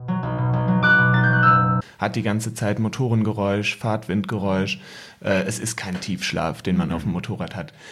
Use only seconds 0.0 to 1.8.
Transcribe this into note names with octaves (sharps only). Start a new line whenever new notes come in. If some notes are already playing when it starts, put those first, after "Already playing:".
Already playing: B2
F#3
B1
B2
B1
F#3
B1 D6 F#6
B2
B1 A6
G6
F#3 F#6
F#1 E6 G6